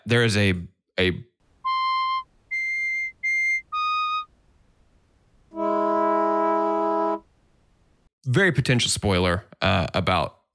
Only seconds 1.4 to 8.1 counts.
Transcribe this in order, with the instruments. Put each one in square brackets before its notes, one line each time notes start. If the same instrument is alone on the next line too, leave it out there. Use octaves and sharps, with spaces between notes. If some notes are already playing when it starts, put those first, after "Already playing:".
[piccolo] C6
C7
C7
D#6
[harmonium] G#3 E4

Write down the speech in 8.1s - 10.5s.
very potential spoiler uh, about